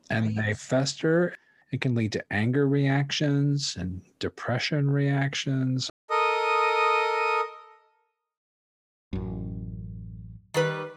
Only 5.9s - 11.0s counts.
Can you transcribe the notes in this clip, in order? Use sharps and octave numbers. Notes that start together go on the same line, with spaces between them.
A4 A#4 D#5 D#6
A1 F#2
D#3 G3 B4